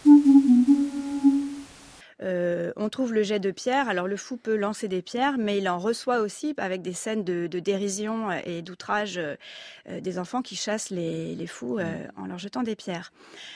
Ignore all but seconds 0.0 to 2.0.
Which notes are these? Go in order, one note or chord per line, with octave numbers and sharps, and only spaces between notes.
D4
C#4
B3
C#4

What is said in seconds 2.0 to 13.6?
on trouve le jet de pierre. Alors le fou peut lancer des pierres, mais il en reçoit aussi avec des scènes de, dérision et d'outrage euh, des enfants qui chassent les, fous euh, mm. en leur jetant des pierres.